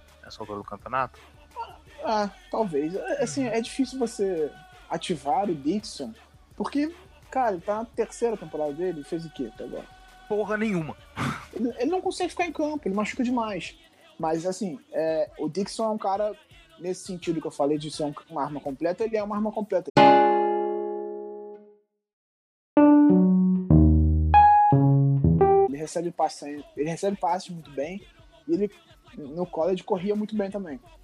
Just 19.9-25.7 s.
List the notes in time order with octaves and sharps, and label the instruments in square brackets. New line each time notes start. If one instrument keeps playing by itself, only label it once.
[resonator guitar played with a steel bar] G#3 C#4 F4 G#4 D5 A5
[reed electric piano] D4
F#3
D#2
G#5
C#3
E2
G4